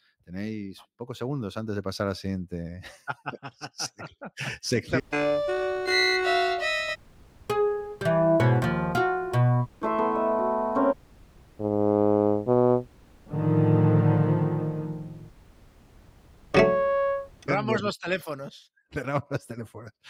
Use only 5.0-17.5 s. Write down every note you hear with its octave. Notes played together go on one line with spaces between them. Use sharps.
D3 D5
F#4
F#4 B6 C7
E5 F5
D#5 E5
G#4
E3 G3
G#2 B2 C#5
D#2 F3
F4 F#4
B2
E3 A3 E5 C6
B3 A4
D#5
F#4
C4 C#4 A#4
G#2
B2
A2 D3 D#3 F3
D3 F#3 A3 C#5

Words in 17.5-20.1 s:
Cerramos los teléfonos. cerramos los teléfonos.